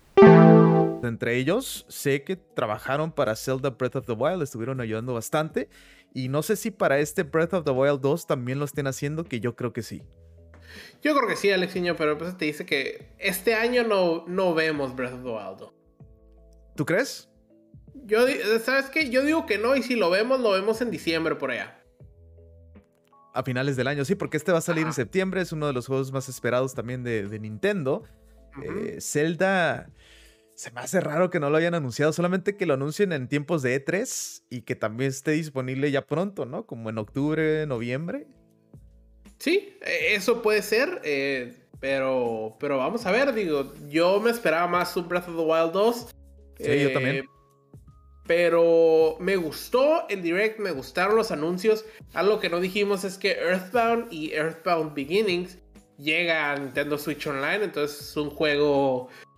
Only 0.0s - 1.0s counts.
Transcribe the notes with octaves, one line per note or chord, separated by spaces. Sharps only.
E3 A3 G4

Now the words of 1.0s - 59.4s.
Entre ellos, sé que trabajaron para Zelda Breath of the Wild, estuvieron ayudando bastante. Y no sé si para este Breath of the Wild 2 también lo estén haciendo, que yo creo que sí. Yo creo que sí, Alexiño, pero pues te dice que este año no, no vemos Breath of the Wild. ¿Tú crees? Yo, ¿sabes qué? Yo digo que no, y si lo vemos, lo vemos en diciembre por allá. A finales del año, sí, porque este va a salir en septiembre, es uno de los juegos más esperados también de, Nintendo. Eh, Zelda, se me hace raro que no lo hayan anunciado, solamente que lo anuncien en tiempos de E3 y que también esté disponible ya pronto, ¿no? Como en octubre, noviembre. Sí, e, eso puede ser, eh, pero, pero vamos a ver, digo, yo me esperaba más un Breath of the Wild 2. Sí, yo eh, también. Pero me gustó el direct, me gustaron los anuncios. Algo que no dijimos es que Earthbound y Earthbound Beginnings llega a Nintendo Switch Online, entonces es un juego